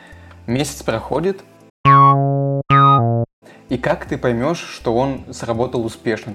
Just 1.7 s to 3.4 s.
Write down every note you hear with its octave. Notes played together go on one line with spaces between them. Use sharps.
C#3 C#6
C#3 D#6
A#2